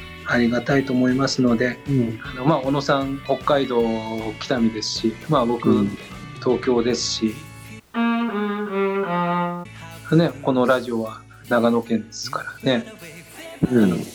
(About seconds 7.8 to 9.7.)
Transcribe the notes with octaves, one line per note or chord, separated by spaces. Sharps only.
A#3
G#3
G3
F3